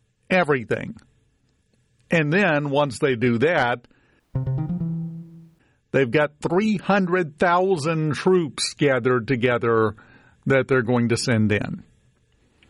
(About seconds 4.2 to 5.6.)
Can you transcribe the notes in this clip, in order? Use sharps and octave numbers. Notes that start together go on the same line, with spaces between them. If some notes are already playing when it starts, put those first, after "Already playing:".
C3
C3
D#3
F3
E3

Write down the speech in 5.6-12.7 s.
they've got 300,000 troops gathered together that they're going to send in.